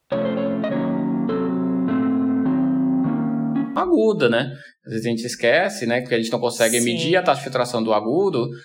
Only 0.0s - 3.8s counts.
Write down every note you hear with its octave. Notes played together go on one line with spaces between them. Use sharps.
C3 F3 A3 C#4 C#5
C5
C#5
D#5
D#3 F#3 A#3 C#4 C#5
C3 F#3 C4 A4
A#2 A3 C4
D#3 F#3 C4
D#3 A#3 C#4
C#4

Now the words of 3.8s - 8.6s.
aguda, né? Às vezes a gente esquece, né, que a gente não consegue Sim. medir a taxa de filtração do agudo,